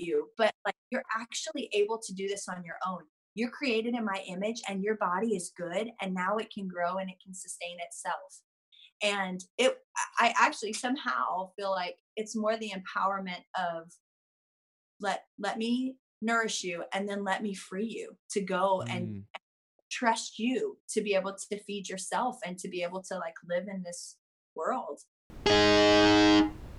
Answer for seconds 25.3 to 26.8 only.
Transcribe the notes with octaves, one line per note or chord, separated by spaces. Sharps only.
D#4 G#4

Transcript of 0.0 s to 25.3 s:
you. But like, you're actually able to do this on your own. You're created in my image and your body is good. And now it can grow and it can sustain itself and it i actually somehow feel like it's more the empowerment of let let me nourish you and then let me free you to go mm. and trust you to be able to feed yourself and to be able to like live in this world